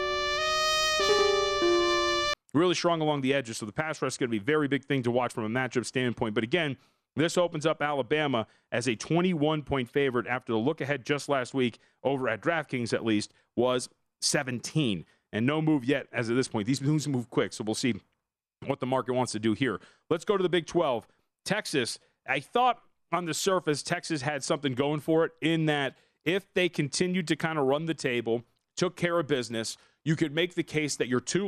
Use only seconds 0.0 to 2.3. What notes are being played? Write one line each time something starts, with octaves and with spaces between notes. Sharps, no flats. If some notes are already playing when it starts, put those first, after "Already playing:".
Already playing: F#4 D5
D#5
G4 D5
G#4
G4
F4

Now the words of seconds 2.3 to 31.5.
really strong along the edges. So the pass rush is going to be a very big thing to watch from a matchup standpoint. But again, this opens up Alabama as a 21 point favorite after the look ahead just last week over at DraftKings, at least, was 17. And no move yet as of this point. These moves move quick. So we'll see what the market wants to do here. Let's go to the Big 12. Texas, I thought on the surface, Texas had something going for it in that if they continued to kind of run the table, took care of business, you could make the case that your two